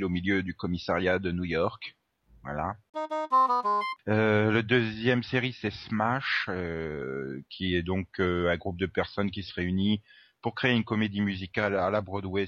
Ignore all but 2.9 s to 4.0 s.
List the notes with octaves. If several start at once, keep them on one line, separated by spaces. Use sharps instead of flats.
D#4
D#4
C4
B3
G#3
C6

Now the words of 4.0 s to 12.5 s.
Euh, le deuxième série c'est Smash, euh, qui est donc euh, un groupe de personnes qui se réunit pour créer une comédie musicale à la Broadway